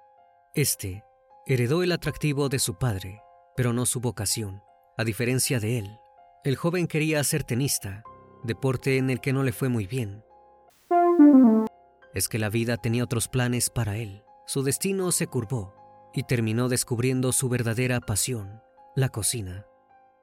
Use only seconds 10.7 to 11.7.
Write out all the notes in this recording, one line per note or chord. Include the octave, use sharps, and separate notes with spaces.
F4
D4
C4
A#3
A3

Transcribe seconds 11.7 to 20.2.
es que la vida tenía otros planes para él. Su destino se curvó y terminó descubriendo su verdadera pasión, la cocina.